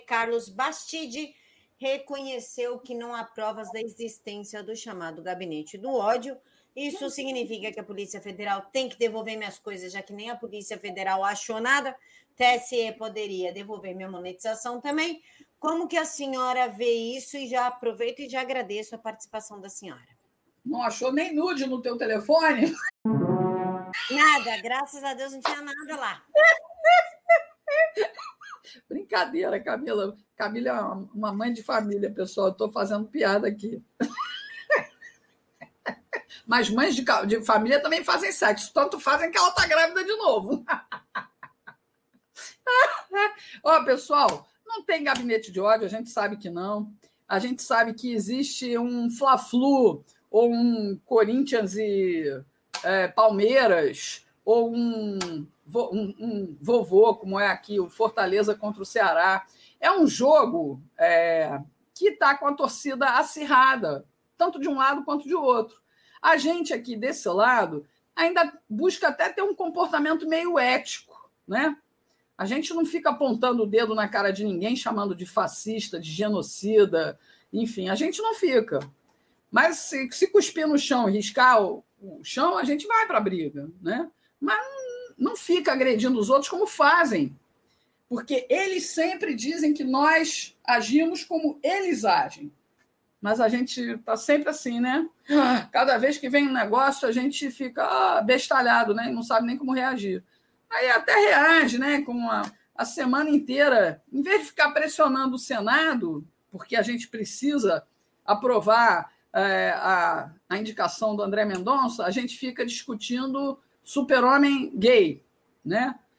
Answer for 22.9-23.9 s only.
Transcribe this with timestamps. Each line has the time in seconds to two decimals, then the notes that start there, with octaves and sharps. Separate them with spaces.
23.05 A3
23.13 C#3
23.20 F3
23.28 F#3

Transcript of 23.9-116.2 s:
Nada, graças a Deus não tinha nada lá. Brincadeira, Camila. Camila é uma mãe de família, pessoal. Estou fazendo piada aqui. Mas mães de, de, família também fazem sexo, tanto fazem que ela está grávida de novo. Ó, pessoal, não tem gabinete de ódio, a gente sabe que não. A gente sabe que existe um Fla-Flu, ou um Corinthians e é, Palmeiras, ou um, um, um, vovô, como é aqui, o Fortaleza contra o Ceará. É um jogo é, que está com a torcida acirrada, tanto de um lado quanto de outro. A gente aqui desse lado ainda busca até ter um comportamento meio ético, né? A gente não fica apontando o dedo na cara de ninguém, chamando de fascista, de genocida, enfim, a gente não fica. Mas se, se cuspir no chão riscar o, o chão, a gente vai para a briga, né? Mas não fica agredindo os outros como fazem. Porque eles sempre dizem que nós agimos como eles agem. Mas a gente está sempre assim, né? Cada vez que vem um negócio, a gente fica ah, bestalhado, né? Não sabe nem como reagir. Aí até reage, né? Com a, a semana inteira, em vez de ficar pressionando o Senado, porque a gente precisa aprovar é, a, a indicação do André Mendonça, a gente fica discutindo super-homem gay, né?